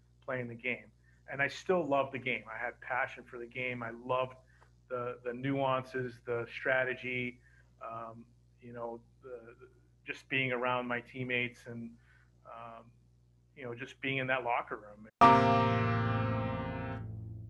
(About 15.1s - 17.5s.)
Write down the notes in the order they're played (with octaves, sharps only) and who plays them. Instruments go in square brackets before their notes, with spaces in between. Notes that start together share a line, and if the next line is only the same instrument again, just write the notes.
[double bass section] A1 F2 [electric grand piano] C3 A#3 C4 [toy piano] F5 A#5 [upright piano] D6